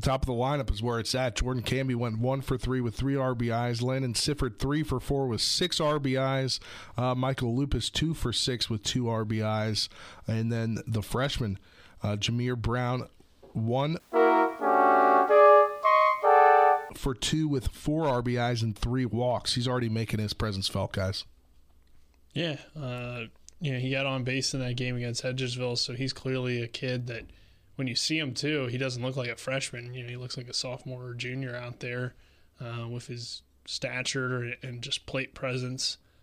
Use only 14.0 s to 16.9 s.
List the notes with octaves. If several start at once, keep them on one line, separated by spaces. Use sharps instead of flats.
A#3 E4 F#4 A#4
A3 C#4 D4 F#4 G4
G#4 D5
D#5 C6 C#6
G#4 A4 D5 F#5 G5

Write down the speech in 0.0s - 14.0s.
top of the lineup is where it's at. Jordan Camby went one for three with three RBIs. Landon Sifford three for four with six RBIs. Uh, Michael Lupus two for six with two RBIs, and then the freshman uh, Jameer Brown one